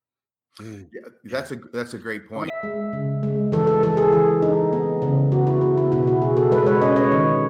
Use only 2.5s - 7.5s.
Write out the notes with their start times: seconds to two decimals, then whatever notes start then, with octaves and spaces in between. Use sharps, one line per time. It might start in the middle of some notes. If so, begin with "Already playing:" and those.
Already playing: E5
2.63 G#3
2.93 C#3
3.23 G#3
3.52 E3 A4
3.67 A4
3.83 E3 A4
3.97 G#4
4.12 E3
4.42 D#4
4.73 B3
5.02 C#3
5.32 B3 F#4
5.47 E4
5.61 B3
5.77 E4
5.92 B2 E4
6.07 F#4
6.22 B2 G#4
6.37 A4
6.52 G#3 B4
6.67 C#5
6.82 C#4 D#5
6.96 C#5
7.12 D#3